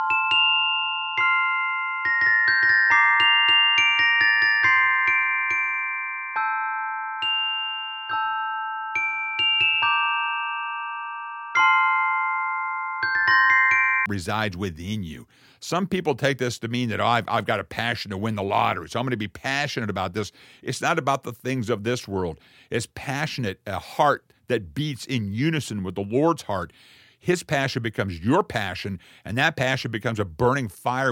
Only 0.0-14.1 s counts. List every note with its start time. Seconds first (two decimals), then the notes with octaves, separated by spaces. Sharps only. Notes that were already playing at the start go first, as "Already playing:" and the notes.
Already playing: A5 C6 F6
0.10 E7
0.31 F7
1.18 C6 F6 C7
2.05 A#6
2.21 A#6
2.26 A6
2.48 G6
2.63 A#6
2.69 A6
2.90 A#5 D6 G6 C7
3.20 F7
3.48 F7
3.78 D7
3.99 A#6
4.21 A6
4.42 A6
4.63 C6 G6 C7
5.07 D7
5.50 D7
6.36 A5 E6 G6
7.22 F7
8.10 A5 E6 G6
8.95 D7
9.39 F7
9.61 E7
9.82 A#5 D6 G6
11.55 A5 C6 F6 C7
13.03 G6
13.15 A6
13.28 C6 G6 A#6
13.50 C7
13.71 D7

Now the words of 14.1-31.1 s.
resides within you. Some people take this to mean that oh, I've, I've got a passion to win the lottery, so I'm going to be passionate about this. It's not about the things of this world. It's passionate, a heart that beats in unison with the Lord's heart. His passion becomes your passion, and that passion becomes a burning fire